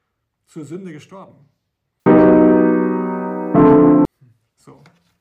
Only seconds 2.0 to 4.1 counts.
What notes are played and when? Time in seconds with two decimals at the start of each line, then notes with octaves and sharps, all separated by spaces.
2.06 F#3 B3 D#4 G4
3.54 D3 F3 A3 C4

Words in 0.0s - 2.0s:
zur Sünde gestorben.